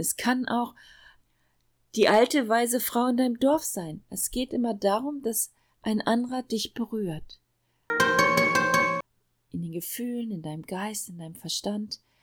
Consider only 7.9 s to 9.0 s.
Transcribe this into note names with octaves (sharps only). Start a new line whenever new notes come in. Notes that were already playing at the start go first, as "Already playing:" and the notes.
Already playing: A#4
C5
C#5
C#5
C5
C#5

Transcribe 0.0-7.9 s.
Es kann auch die alte weise Frau in deinem Dorf sein. Es geht immer darum, dass ein anderer dich berührt.